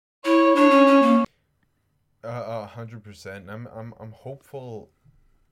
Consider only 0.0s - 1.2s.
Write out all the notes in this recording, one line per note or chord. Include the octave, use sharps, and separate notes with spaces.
E4 C#5
D4 C#5
C#4
C#4
A#3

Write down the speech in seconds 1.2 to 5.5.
A hundred percent. I'm I'm I'm hopeful